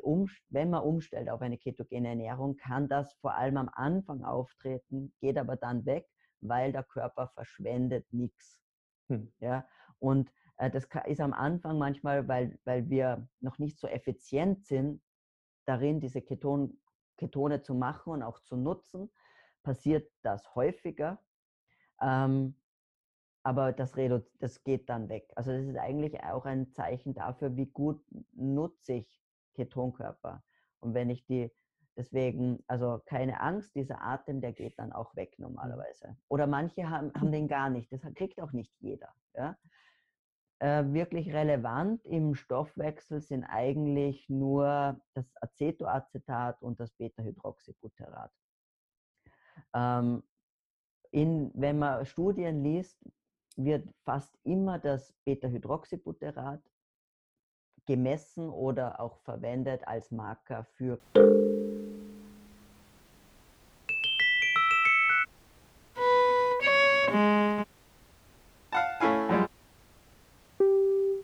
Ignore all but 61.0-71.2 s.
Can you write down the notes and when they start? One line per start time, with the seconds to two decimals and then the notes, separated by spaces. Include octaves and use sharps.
61.15 G#3 D4 G4 A4 A#4 C5
63.89 E7
64.04 G7
64.20 B6
64.42 D7
64.56 E6
64.71 E7
64.85 C#7
65.10 F#6
65.99 B4
66.62 C#5
67.11 G#3
68.72 F5 F#5 A5
69.00 A3 C#4 E4 F5 G#5
69.29 F#2 F3 G3 G#3
70.60 G4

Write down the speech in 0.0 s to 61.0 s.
um, wenn man umstellt auf eine ketogene Ernährung, kann das vor allem am Anfang auftreten, geht aber dann weg, weil der Körper verschwendet nichts. Hm. Ja, und äh, das ist am Anfang manchmal, weil, weil wir noch nicht so effizient sind, darin diese Keton, Ketone zu machen und auch zu nutzen, passiert das häufiger. Ähm, aber das, das geht dann weg. Also das ist eigentlich auch ein Zeichen dafür, wie gut nutze ich Ketonkörper. Und wenn ich die, deswegen, also keine Angst, dieser Atem, der geht dann auch weg normalerweise. Oder manche haben, haben den gar nicht. Das kriegt auch nicht jeder. Ja? Äh, wirklich relevant im Stoffwechsel sind eigentlich nur das Acetoacetat und das Beta-Hydroxybutyrat. Ähm, in, wenn man Studien liest, wird fast immer das Beta-Hydroxybutyrat gemessen oder auch verwendet als Marker für